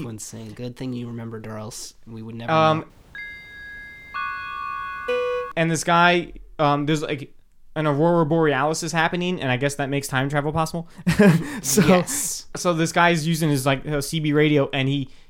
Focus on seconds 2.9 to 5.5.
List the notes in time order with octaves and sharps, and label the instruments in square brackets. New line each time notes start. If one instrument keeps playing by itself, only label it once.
[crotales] G#6 C7
C#6 D6 F#6
[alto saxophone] B4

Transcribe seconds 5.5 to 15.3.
and this guy um, there's like an aurora borealis is happening, and I guess that makes time travel possible. so yes. so this guy's using his like uh, CB radio, and he